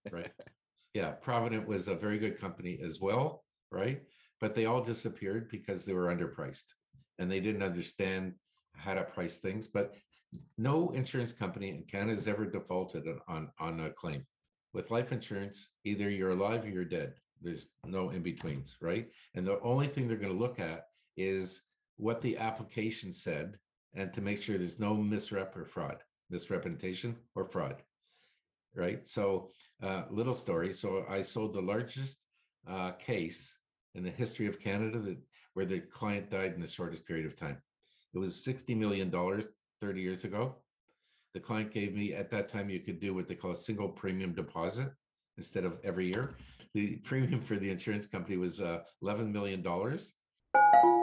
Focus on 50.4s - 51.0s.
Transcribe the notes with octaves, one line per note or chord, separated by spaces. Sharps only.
C5 G#5
F5
F4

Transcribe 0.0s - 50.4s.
Right. yeah, Provident was a very good company as well, right? But they all disappeared because they were underpriced and they didn't understand how to price things. But no insurance company in Canada has ever defaulted on, on a claim. With life insurance, either you're alive or you're dead. There's no in betweens, right? And the only thing they're going to look at is what the application said and to make sure there's no misrep or fraud, misrepresentation or fraud right? So, uh, little story. So, I sold the largest uh, case in the history of Canada that where the client died in the shortest period of time. It was sixty million dollars thirty years ago. The client gave me at that time you could do what they call a single premium deposit instead of every year. The premium for the insurance company was uh, eleven million dollars,